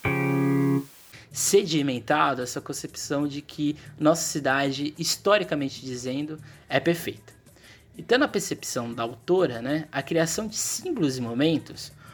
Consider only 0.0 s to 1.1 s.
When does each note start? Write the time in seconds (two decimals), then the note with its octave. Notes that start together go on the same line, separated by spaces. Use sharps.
0.05 C#3 F3 C#4 G4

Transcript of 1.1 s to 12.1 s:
sedimentado essa concepção de que nossa cidade, historicamente dizendo, é perfeita. E tendo a percepção da autora, né, a criação de símbolos e momentos